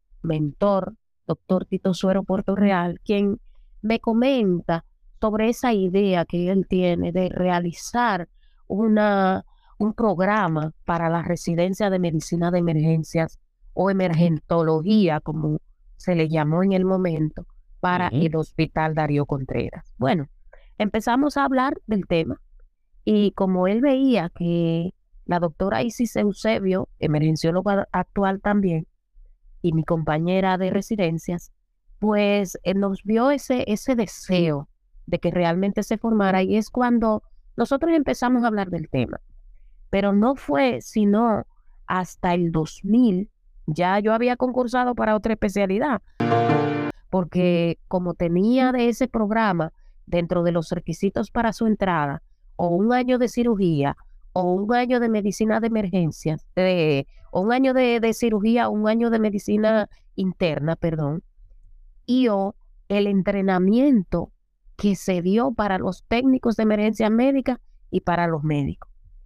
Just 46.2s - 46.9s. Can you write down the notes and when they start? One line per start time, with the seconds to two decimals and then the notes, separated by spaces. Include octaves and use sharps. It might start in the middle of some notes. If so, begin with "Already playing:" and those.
Already playing: A#2 D3 A#3 D4
46.31 A#2 A#3
46.49 D3 D4